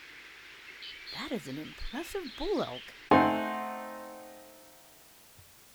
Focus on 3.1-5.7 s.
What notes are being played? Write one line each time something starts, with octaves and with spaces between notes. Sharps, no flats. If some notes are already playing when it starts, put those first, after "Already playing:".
A3 C4 D#4 C5 F#5 G#5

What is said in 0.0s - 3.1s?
That is an impressive bull elk.